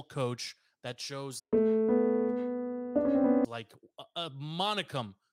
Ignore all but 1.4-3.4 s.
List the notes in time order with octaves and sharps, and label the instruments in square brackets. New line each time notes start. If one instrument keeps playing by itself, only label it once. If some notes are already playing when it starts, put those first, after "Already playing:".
[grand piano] A3
B3
D4
C#4
C4
B3